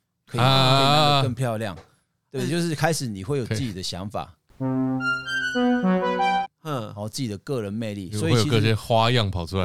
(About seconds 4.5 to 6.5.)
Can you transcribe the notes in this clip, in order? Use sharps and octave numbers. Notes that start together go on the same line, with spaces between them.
C3
F6
G6
F#6
B3
F#3
B4
G5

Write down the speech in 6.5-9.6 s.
嗯，好自己的个人魅力，所以会有各些花样跑出来。